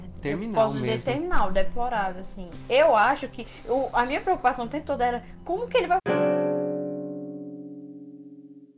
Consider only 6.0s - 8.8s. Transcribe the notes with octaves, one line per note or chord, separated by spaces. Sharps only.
C#3 F#3 C4 D4